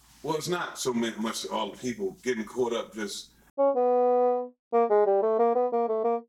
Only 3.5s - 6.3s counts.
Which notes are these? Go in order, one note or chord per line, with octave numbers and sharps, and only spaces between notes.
C#4
B3
A#3
G#3
G3
A3
A#3
B3
A#3
A3
A#3